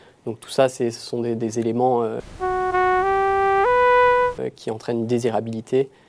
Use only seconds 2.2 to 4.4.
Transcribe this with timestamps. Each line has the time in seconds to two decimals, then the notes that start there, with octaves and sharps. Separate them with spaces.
2.41 F#4
2.72 F#4
3.03 G4
3.65 B4